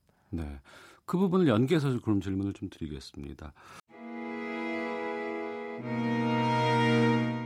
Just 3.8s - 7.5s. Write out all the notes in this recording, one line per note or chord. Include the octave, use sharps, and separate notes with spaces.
A#3 E4 G#4 B4
B2 A#3 D#4 A#4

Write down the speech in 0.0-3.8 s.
네. 그 부분을 연계해서 그럼 질문을 좀 드리겠습니다.